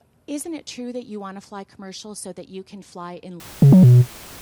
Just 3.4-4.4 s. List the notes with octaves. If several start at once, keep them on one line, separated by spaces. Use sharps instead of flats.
C#3
F#3
B2